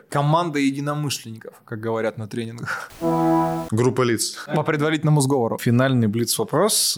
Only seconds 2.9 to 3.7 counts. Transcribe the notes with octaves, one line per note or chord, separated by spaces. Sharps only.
E3 B3 E4